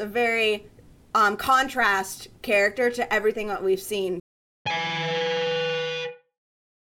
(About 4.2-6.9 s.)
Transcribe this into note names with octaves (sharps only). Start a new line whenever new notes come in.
B4 G#5